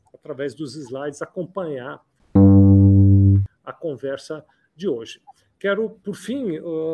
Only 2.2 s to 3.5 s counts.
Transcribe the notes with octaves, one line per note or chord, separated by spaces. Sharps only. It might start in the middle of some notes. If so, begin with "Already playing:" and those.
G2